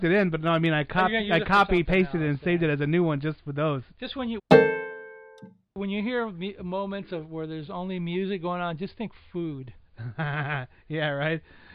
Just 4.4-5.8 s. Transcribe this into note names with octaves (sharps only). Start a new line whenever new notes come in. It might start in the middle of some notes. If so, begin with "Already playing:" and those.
F2 D#3 A4 C5